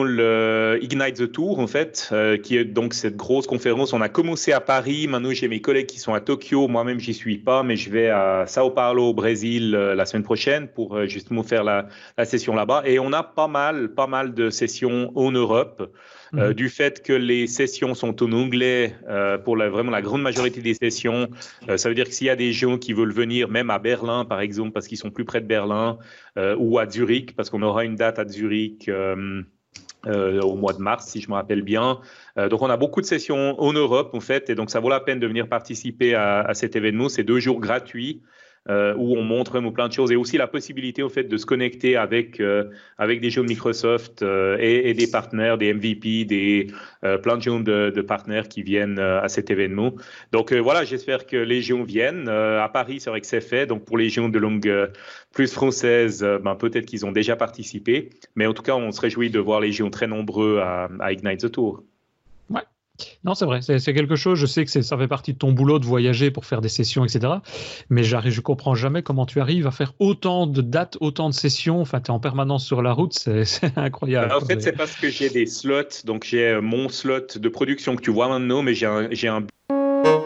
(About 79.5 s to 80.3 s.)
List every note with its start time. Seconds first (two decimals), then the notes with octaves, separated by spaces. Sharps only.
79.70 C#4
80.04 D#3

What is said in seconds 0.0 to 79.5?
le Ignite the Tour, en fait, euh, qui est donc cette grosse conférence. On a commencé à Paris, maintenant j'ai mes collègues qui sont à Tokyo, moi-même j'y suis pas, mais je vais à Sao Paulo, au Brésil, euh, la semaine prochaine pour euh, justement faire la, la session là-bas. Et on a pas mal, pas mal de sessions en Europe. Euh, mhm. du fait que les sessions sont en anglais euh, pour la, vraiment la grande majorité des sessions. Euh, ça veut dire que s'il y a des gens qui veulent venir, même à Berlin par exemple, parce qu'ils sont plus près de Berlin, ou à Zurich, parce qu'on aura une date à Zurich. au mois de mars, si je me rappelle bien. donc, on a beaucoup de sessions en Europe, en fait, et donc ça vaut la peine de venir participer à, à cet événement. C'est deux jours gratuits euh, où on montre vraiment plein de choses et aussi la possibilité au fait de se connecter avec euh, avec des jeux de Microsoft euh, et, et, des partenaires, des MVP, des euh, plein de jeux de, de, partenaires qui viennent à cet événement. Donc voilà, j'espère que les gens viennent. à Paris, c'est vrai que c'est fait. Donc pour les gens de langue plus française, ben peut-être qu'ils ont déjà participé, mais en tout cas, on se réjouit de voir les gens très nombreux à, à Ignite the Tour. Non, c'est vrai, c'est quelque chose. Je sais que ça fait partie de ton boulot de voyager pour faire des sessions, etc. Mais j'arrive, je comprends jamais comment tu arrives à faire autant de dates, autant de sessions. Enfin, tu es en permanence sur la route, c'est incroyable. En fait, c'est parce que j'ai des slots. Donc, j'ai euh, mon slot de production que tu vois maintenant, mais j'ai un, un,